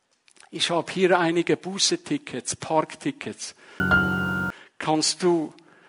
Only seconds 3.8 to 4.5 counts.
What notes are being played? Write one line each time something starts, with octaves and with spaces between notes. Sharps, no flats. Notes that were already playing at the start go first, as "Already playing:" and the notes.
Already playing: F#2 C#3 F6 F#6
F6